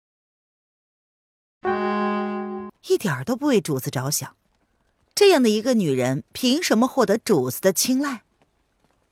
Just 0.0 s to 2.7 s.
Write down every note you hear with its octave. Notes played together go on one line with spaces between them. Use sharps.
G#3 F#4 G5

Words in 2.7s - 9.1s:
一点都不为主子着想。这样的一个女人，凭什么获得主子的青睐？